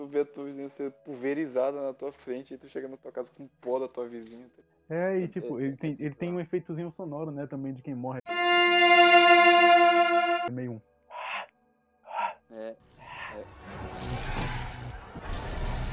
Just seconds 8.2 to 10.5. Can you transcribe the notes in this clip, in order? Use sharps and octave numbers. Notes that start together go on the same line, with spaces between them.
F4 F5